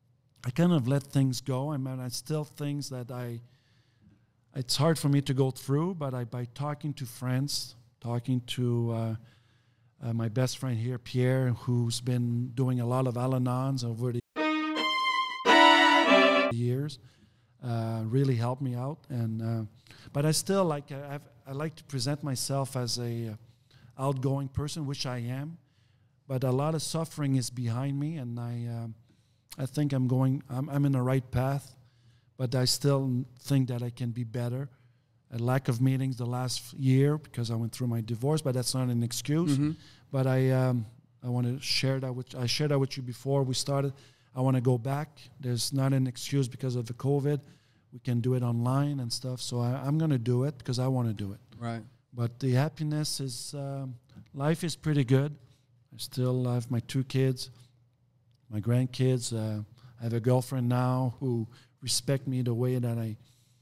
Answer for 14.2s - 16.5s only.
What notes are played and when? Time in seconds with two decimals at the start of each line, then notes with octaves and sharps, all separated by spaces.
14.39 D#4
14.76 C6
15.46 D4 E4 F#5 A#5 B5
16.05 G3 C4 C#4 D5 E5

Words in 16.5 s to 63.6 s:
years, uh, really helped me out. And uh, but I still like I, I've, I like to present myself as a uh, outgoing person, which I am. But a lot of suffering is behind me, and I um, I think I'm going. I'm, I'm in the right path but I still think that I can be better. A lack of meetings the last year because I went through my divorce, but that's not an excuse. But I um, I want to share that with I shared that with you before we started. I want to go back. There's not an excuse because of the COVID. We can do it online and stuff. So I, I'm going to do it because I want to do it. Right. But the happiness is um, life is pretty good. I still have my two kids, my grandkids. Uh, I have a girlfriend now who respect me the way that I